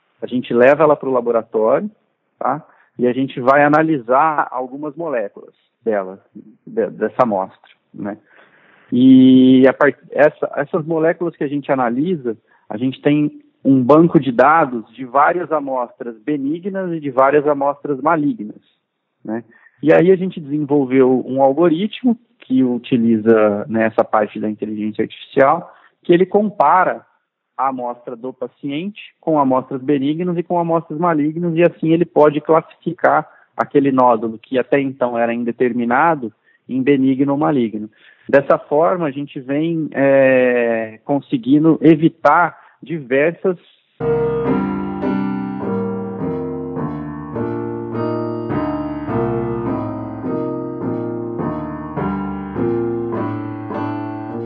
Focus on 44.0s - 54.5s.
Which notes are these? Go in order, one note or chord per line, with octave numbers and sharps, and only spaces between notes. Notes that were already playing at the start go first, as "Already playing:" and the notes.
Already playing: C2 C3 D#3 A#3
F2 D3 G3 C4
C3 G3 D4
A2 G3 A#3
F2 D#3 A3 C4
D#2 D3 A3
A#2 A3 D4
A#2 A3 D#4
D2 D3 A3 D#4
C2 A#2 A3
A2 A3 C4 D#4
C3 F3 A#3 D#4
A#2 F3 C4 D#4
D#2 D3 A3 D#4
D2 D3 G3
A#2 F3 C4
A2 A3 D4
A2 A3 D4
A#2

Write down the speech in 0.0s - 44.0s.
a gente leva ela para o laboratório, tá? E a gente vai analisar algumas moléculas dela, de, dessa amostra, né? E part... essa, essas moléculas que a gente analisa, a gente tem um banco de dados de várias amostras benignas e de várias amostras malignas, né? E aí a gente desenvolveu um algoritmo que utiliza nessa né, parte da inteligência artificial, que ele compara a amostra do paciente com amostras benignas e com amostras malignas, e assim ele pode classificar aquele nódulo que até então era indeterminado em benigno ou maligno. Dessa forma, a gente vem é, conseguindo evitar diversas